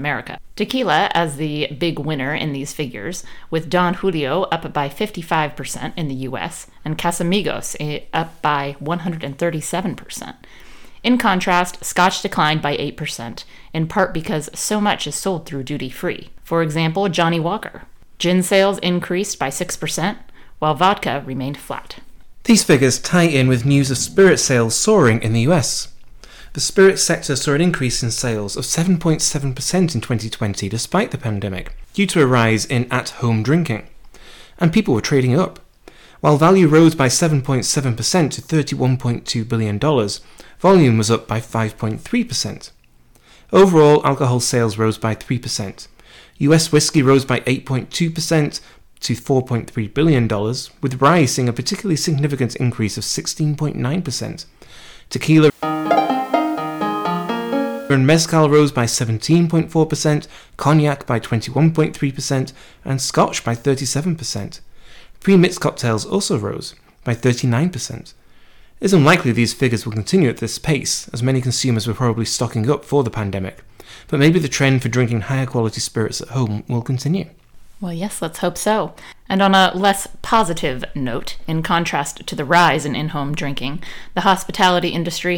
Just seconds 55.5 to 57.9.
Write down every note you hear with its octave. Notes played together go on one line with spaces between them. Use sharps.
D#3
G#3
F5
G5
C4
D#4 F5
D#3
G#3
F3
A#3
C#4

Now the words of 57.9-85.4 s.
and mezcal rose by 17.4%, cognac by 21.3%, and scotch by 37%. Pre-mixed cocktails also rose by 39%. It's unlikely these figures will continue at this pace, as many consumers were probably stocking up for the pandemic, but maybe the trend for drinking higher quality spirits at home will continue. Well, yes, let's hope so. And on a less positive note, in contrast to the rise in in home drinking, the hospitality industry